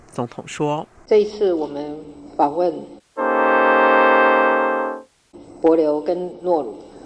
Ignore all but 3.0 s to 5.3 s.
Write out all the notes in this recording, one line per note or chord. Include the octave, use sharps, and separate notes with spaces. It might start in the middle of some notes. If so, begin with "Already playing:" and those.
A#3 C#4 D#4 G4 A4 C5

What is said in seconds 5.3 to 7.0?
博琉跟诺鲁，